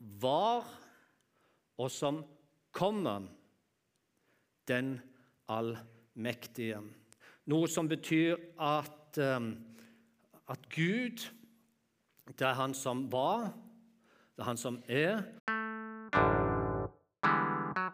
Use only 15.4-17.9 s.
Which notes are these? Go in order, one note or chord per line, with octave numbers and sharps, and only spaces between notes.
A3
A1 F#2 D3 G3 D4
D3 E3 G3 G#3 B3
F#3